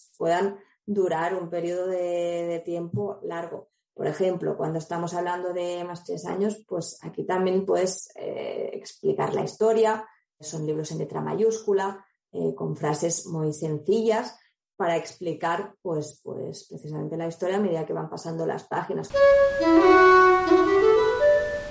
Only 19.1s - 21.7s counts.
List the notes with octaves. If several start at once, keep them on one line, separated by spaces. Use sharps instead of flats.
C#5
E4
G4
F#4
E4
F#4
G4
A4
B4
D5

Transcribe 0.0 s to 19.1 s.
puedan durar un periodo de, tiempo largo. Por ejemplo, cuando estamos hablando de más tres años, pues aquí también puedes eh, explicar la historia. Son libros en letra mayúscula, eh, con frases muy sencillas para explicar, pues, pues, precisamente la historia a medida que van pasando las páginas.